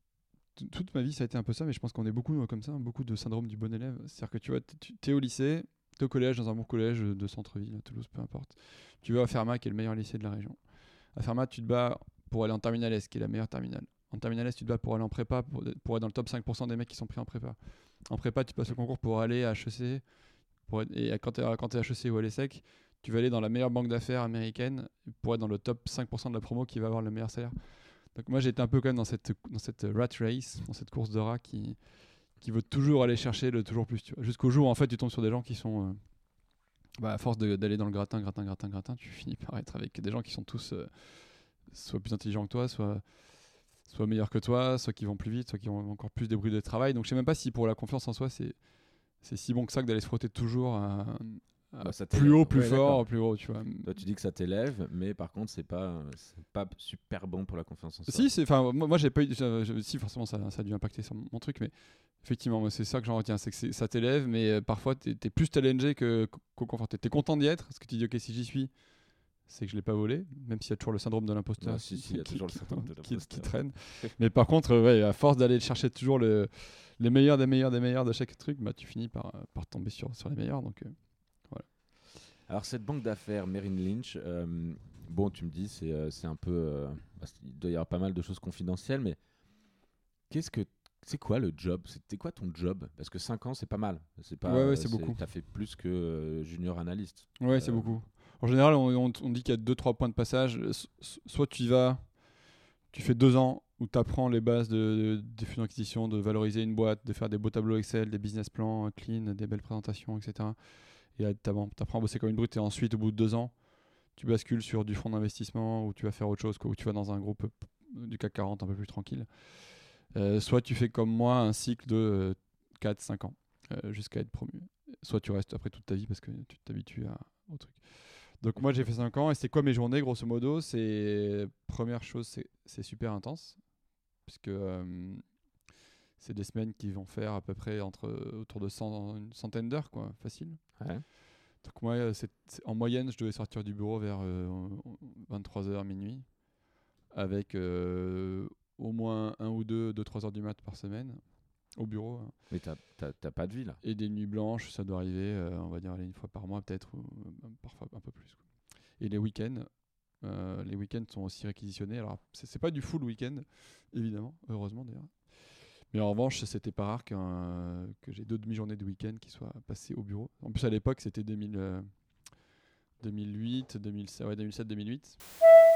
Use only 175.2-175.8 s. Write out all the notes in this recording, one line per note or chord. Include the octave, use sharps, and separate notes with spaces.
E5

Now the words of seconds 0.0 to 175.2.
toute ma vie, ça a été un peu ça, mais je pense qu'on est beaucoup comme ça, beaucoup de syndrome du bon élève. C'est-à-dire que tu vois, tu es au lycée, tu es au collège, dans un bon collège de centre-ville, à Toulouse, peu importe. Tu vas à Fermat, qui est le meilleur lycée de la région. À Fermat, tu te bats pour aller en terminale S, qui est la meilleure terminale. En terminale S, tu te bats pour aller en prépa, pour, être dans le top 5% des mecs qui sont pris en prépa. En prépa, tu passes le concours pour aller à HEC. Et quand tu es, t'es HEC ou à l'ESSEC, tu vas aller dans la meilleure banque d'affaires américaine pour être dans le top 5% de la promo qui va avoir le meilleur salaire. Donc moi j'étais un peu quand même dans cette, rat race, dans cette course de rat qui, veut toujours aller chercher le toujours plus. Jusqu'au jour où en fait tu tombes sur des gens qui sont... euh, bah, à force d'aller dans le gratin, gratin, gratin, gratin, tu finis par être avec des gens qui sont tous euh, soit plus intelligents que toi, soit, soit meilleurs que toi, soit qui vont plus vite, soit qui ont encore plus de bruit de travail. Donc je sais même pas si pour la confiance en soi c'est si bon que ça que d'aller se frotter toujours Bah, ça plus haut, plus Ouais, fort, plus haut, tu vois. Toi, tu dis que ça t'élève, mais par contre, c'est pas, pas super bon pour la confiance en soi. Si, c'est, enfin, moi, j'ai pas eu, je- je- si forcément ça, ça a dû impacter sur mon truc, mais effectivement, c'est ça que j'en retiens, c'est que ça t'élève, mais euh, parfois t'es, t'es plus challengé que, qu'au conforté. T'es content d'y être, parce que tu dis ok si j'y suis, c'est que je l'ai pas volé, même s'il y a toujours le syndrome de l'imposteur. Ouais, si, si, qui- traîne. mais par contre, euh, ouais, à force d'aller chercher toujours le, les meilleurs des meilleurs des meilleurs de chaque truc, bah tu finis par, euh, par tomber sur, sur les meilleurs, donc. euh, Alors, cette banque d'affaires, Merrill Lynch, euh, bon, tu me dis, c'est euh, un peu. euh, qu'il doit y avoir pas mal de choses confidentielles, mais qu'est-ce que. C'est quoi le job? C'était quoi ton job? Parce que 5 ans, c'est pas mal. C'est pas. Ouais, ouais, c'est beaucoup. T'as fait plus que junior analyste. Ouais, c'est beaucoup. En général, on, on- on dit qu'il y a 2-3 points de passage. So- so- Soit tu y vas, tu fais deux ans où tu apprends les bases de, de- fusions d'acquisition, de valoriser une boîte, de faire des beaux tableaux Excel, des business plans euh, clean, des belles présentations, etc. Et tu apprends à bosser comme une brute. Et ensuite, au bout de deux ans, tu bascules sur du fonds d'investissement où tu vas faire autre chose, quoi, où tu vas dans un groupe euh, du CAC 40 un peu plus tranquille. Euh, soit tu fais comme moi un cycle de 4-5 ans jusqu'à être promu. Soit tu restes après toute ta vie parce que tu t'habitues au truc. Donc moi j'ai fait 5 ans et c'est quoi mes journées grosso modo? C'est première chose c'est super intense puisque euh, c'est des semaines qui vont faire à peu près entre autour de 100, une centaine d'heures quoi, facile. Ouais. Donc moi euh, en moyenne je devais sortir du bureau vers 23h minuit avec euh, au moins un ou deux, deux, trois heures du mat par semaine au bureau. hein. Mais t'as- pas de vie là. Et des nuits blanches, ça doit arriver, euh, on va dire, une fois par mois peut-être, ou euh, parfois un peu plus. quoi. Et les week-ends, euh, les week-ends sont aussi réquisitionnés. Alors, c'est pas du full week-end, évidemment, heureusement d'ailleurs. Mais en revanche, c'était pas rare que j'ai deux demi-journées de week-end qui soient passées au bureau. En plus, à l'époque, c'était 2000, euh, 2008, 2007, ouais, 2007-2008.